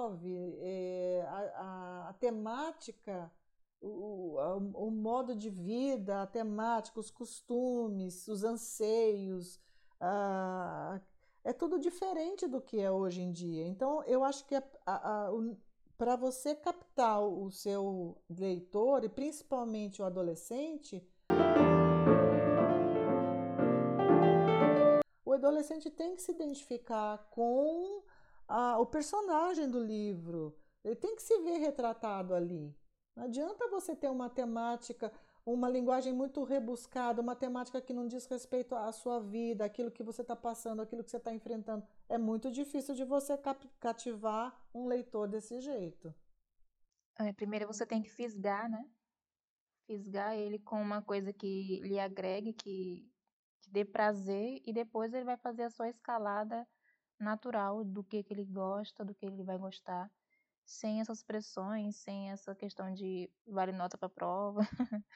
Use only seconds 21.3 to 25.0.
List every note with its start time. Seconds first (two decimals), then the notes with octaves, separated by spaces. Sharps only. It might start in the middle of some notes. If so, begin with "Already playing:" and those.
Already playing: F2 D3 A3 F4 G4 A#4
21.39 E4
21.56 E2 D3 G3 D4
22.06 A2 F3 A3 D4
22.32 D4
22.47 D4
22.57 D3 F3 A3 E4
22.69 F4
22.95 A4
23.07 A2 F3 C4
23.58 C3 F3 A#3 D4
23.99 G4
24.08 G2 E3 A3 D4 F4
24.22 G4
24.48 A4
24.60 D3 A3 D4 D5
24.76 D5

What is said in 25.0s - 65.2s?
o adolescente tem que se identificar com a, o personagem do livro, ele tem que se ver retratado ali. Não adianta você ter uma temática uma linguagem muito rebuscada, uma temática que não diz respeito à sua vida, aquilo que você está passando, aquilo que você está enfrentando. É muito difícil de você cativar um leitor desse jeito. É, primeiro você tem que fisgar, né? Fisgar ele com uma coisa que lhe agregue, que, que dê prazer, e depois ele vai fazer a sua escalada natural do que, que ele gosta, do que ele vai gostar sem essas pressões, sem essa questão de vale nota para prova